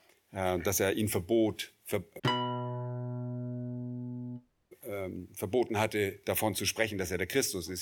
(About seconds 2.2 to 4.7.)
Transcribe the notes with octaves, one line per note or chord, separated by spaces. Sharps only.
B2 B5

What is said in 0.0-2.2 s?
äh, dass er ihn verbot, ver,